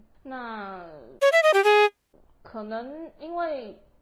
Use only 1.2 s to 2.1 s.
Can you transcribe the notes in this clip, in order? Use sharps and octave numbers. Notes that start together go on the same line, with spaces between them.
C#5
E5
D#5
G4
G#4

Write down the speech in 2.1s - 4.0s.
可能因为